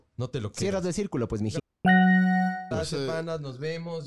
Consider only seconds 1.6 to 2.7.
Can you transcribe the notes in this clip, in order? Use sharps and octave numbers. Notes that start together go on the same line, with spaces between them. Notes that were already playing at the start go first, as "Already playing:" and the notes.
F#3 F#5 F#6 A#6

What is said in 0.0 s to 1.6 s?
No te lo quedas. Cierras el círculo, pues, mijín.